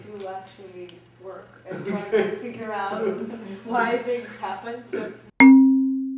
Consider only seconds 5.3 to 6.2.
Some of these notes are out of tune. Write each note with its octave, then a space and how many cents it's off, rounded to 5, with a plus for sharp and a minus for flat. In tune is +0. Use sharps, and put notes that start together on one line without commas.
C4 +25